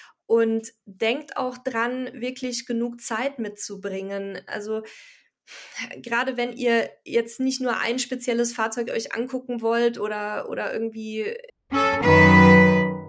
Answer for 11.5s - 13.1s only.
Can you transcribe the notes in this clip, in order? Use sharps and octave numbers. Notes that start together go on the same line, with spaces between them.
C#4 A4
F#2 D#3 F#3 B4